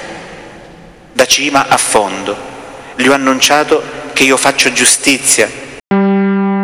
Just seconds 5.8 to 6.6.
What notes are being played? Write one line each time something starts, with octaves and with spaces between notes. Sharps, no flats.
G3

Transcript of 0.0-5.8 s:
da cima a fondo. Gli ho annunciato che io faccio giustizia